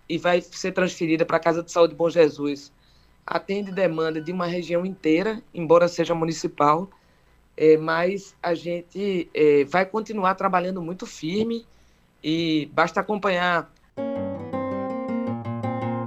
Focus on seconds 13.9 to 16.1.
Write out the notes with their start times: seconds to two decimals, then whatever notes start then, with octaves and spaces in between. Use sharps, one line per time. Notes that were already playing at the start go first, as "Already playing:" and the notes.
13.97 A#3 C#4
14.15 G2
14.35 E3 B3
14.53 G2 C4
14.71 G3
14.90 A#3
15.08 A#3
15.27 A#2
15.45 A#2
15.63 A#2 C4
15.81 A#2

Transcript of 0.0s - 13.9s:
e vai ser transferida para a Casa de Saúde Bom Jesus atende demanda de uma região inteira, embora seja municipal, é, mas a gente é, vai continuar trabalhando muito firme e basta acompanhar